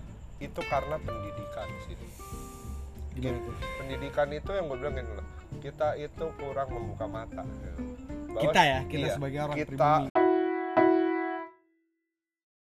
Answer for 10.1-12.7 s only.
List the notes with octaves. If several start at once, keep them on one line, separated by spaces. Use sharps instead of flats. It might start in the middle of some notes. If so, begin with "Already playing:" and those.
E4 F#4
E4 F#4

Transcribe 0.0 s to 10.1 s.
itu karena pendidikan sih. Gimana tuh? Pendidikan itu yang gue bilang loh. Kita itu kurang membuka mata. Bahwa- Kita ya, kita iya, sebagai orang kita pribumi.